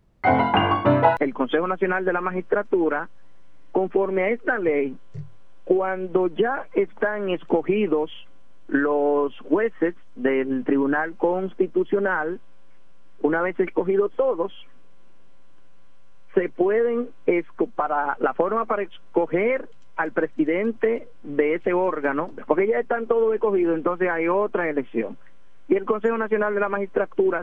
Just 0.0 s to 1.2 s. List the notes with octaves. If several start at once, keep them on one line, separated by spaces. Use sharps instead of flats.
F1 C4 E5 F#5 C7
F5 B5
G1 G5 F7
C#6
G2 C3 D4
B4 E5 G#5 A#5 B5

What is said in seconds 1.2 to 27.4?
el Consejo Nacional de la Magistratura, conforme a esta ley, cuando ya están escogidos los jueces del Tribunal Constitucional, una vez escogidos todos, se pueden, para la forma para escoger al presidente de ese órgano, porque ya están todos escogidos, entonces hay otra elección. Y el Consejo Nacional de la Magistratura